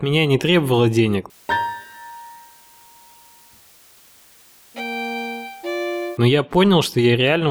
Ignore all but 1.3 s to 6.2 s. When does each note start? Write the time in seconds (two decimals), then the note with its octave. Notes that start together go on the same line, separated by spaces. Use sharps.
1.49 A#5 G6 A6
4.76 A#3 G5
5.64 F4 D5